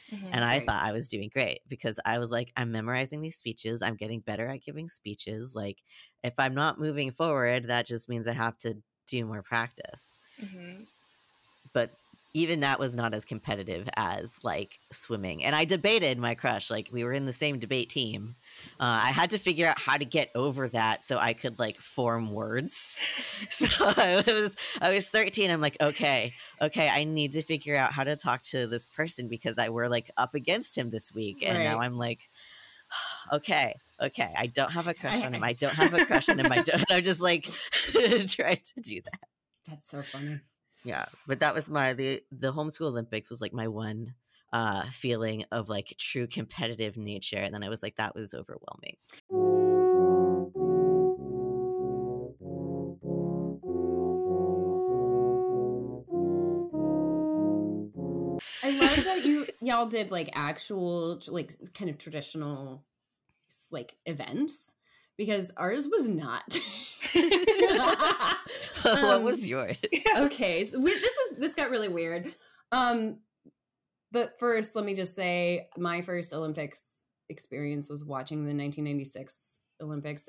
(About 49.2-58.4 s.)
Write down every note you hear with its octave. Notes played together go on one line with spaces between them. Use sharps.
G#2 F3 F#4
F#2 F3
D#2 C#3 F3 F#4
C#2 B2 F#4
C#2 B2
F#2 C#3 F3
C#2 C#3 F3
F2 F3 F#4
F#2 F3
C#2 B2
C#2 B2
F#2 D#3 F4
C#2 C#3 F3 D#4
G#2 F3
F2 C#3 F3 F4